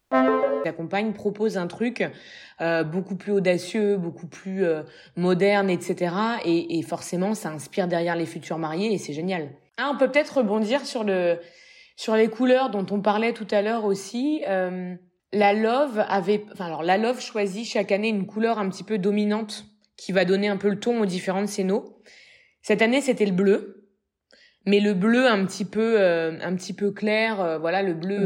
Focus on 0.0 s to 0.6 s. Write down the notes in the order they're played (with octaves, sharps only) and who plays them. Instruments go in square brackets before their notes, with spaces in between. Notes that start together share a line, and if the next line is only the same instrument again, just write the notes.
[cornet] C4 [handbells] E5
[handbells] A4
C#5